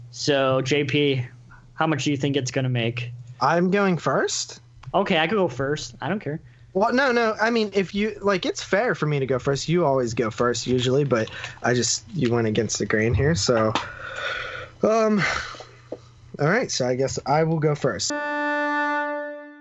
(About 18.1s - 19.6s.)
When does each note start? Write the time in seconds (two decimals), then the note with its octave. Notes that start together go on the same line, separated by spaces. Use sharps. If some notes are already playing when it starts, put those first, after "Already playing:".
Already playing: D4